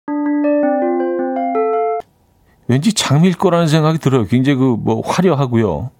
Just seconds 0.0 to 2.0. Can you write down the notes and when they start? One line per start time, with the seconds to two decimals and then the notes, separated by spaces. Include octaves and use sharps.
0.08 D4
0.26 D4
0.44 D5
0.63 C4
0.82 F4
1.00 C5
1.19 C4
1.36 F5
1.55 A4
1.73 F5